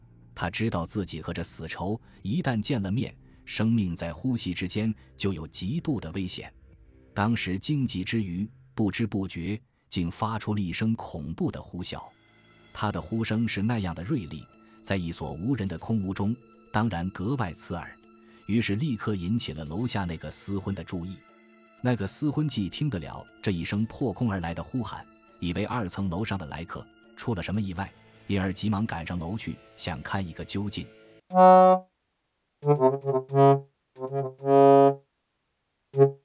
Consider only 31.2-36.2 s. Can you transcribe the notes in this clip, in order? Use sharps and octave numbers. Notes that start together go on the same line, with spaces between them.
F#3
D3
C3
C#3
C#3
C3
C#3
C3
C#3
C3
C#3
C#3